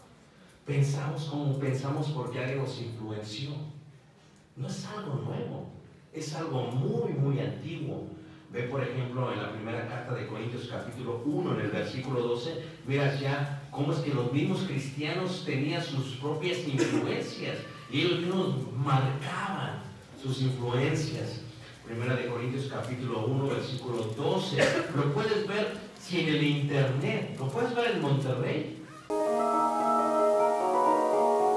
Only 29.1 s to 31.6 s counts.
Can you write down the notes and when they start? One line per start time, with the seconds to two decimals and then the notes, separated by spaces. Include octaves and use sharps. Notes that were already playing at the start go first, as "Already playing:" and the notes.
Already playing: D#4 G#4
29.19 D#5
29.26 A#3
29.39 E5
29.53 D#4
29.59 G#5
29.79 A#3 E5
29.99 D#5
30.06 D#4
30.19 G#4
30.33 A#3
30.40 A#4
30.60 F#3 C#5
30.74 B4
30.86 D#4 A#4
31.13 A#3 G#4
31.39 F#3 F#4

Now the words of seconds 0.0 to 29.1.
Pensamos como pensamos porque alguien nos influenció. No es algo nuevo, es algo muy, muy antiguo. Ve, por ejemplo, en la primera carta de Corintios capítulo 1, en el versículo 12, miras ya cómo es que los mismos cristianos tenían sus propias influencias y ellos mismos marcaban sus influencias. Primera de Corintios capítulo 1, versículo 12. Lo puedes ver si en el internet, lo puedes ver en Monterrey.